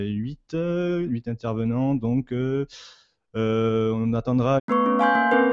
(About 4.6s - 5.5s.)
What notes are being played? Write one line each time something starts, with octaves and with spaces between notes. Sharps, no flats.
A3 B3 B4 C#6
C#4
F5 G#5 C6 G6
A#3
C4 C#4 A#4 B4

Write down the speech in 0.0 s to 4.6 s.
8, euh, 8 intervenants. Donc on attendra